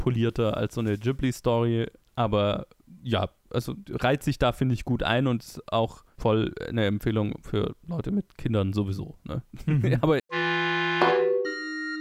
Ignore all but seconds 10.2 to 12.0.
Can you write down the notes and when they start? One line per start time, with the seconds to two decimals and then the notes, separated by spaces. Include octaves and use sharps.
10.31 E3 F4
11.02 F#4 G4 B4
11.45 D#4 F6 A#6